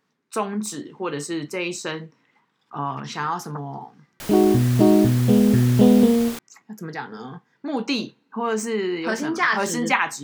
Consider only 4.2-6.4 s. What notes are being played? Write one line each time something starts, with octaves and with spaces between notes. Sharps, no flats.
G#3 D#4 F#4
B2
G#3 D#4 F#4
B2
G#3 B3
B2
G#3 B3
A#3